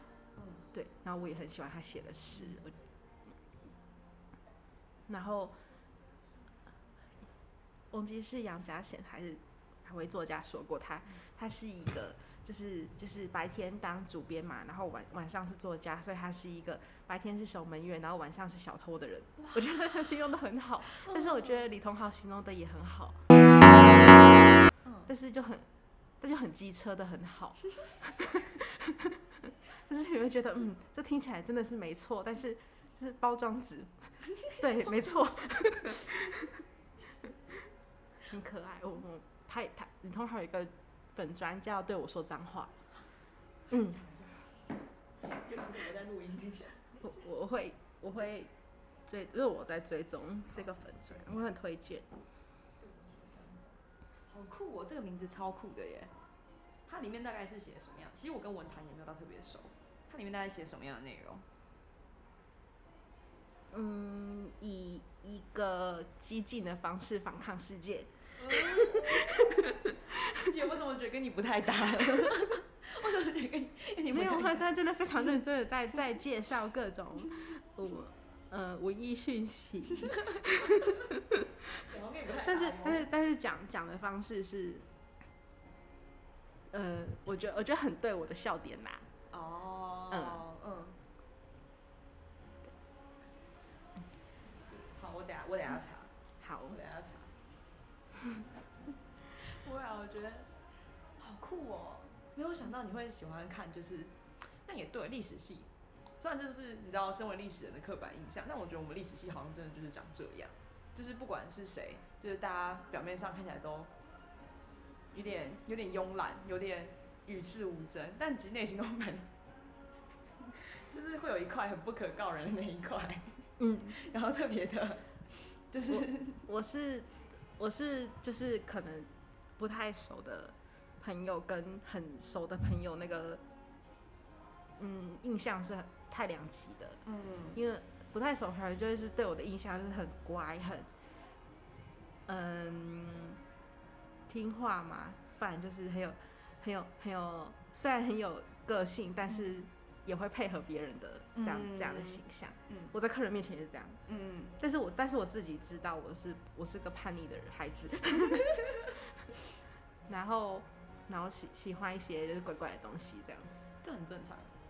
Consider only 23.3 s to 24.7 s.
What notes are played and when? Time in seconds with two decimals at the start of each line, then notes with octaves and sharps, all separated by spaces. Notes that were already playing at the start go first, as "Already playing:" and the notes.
Already playing: E3 B3
23.61 F#2
24.08 F#2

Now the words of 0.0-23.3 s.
嗯，对，然后我也很喜欢他写的诗，然后忘记是杨家贤还是。哪位作家说过，他他是一个，就是就是白天当主编嘛，然后晚晚上是作家，所以他是一个白天是守门员，然后晚上是小偷的人。我觉得他形容的很好，但是我觉得李同豪形容的也很好，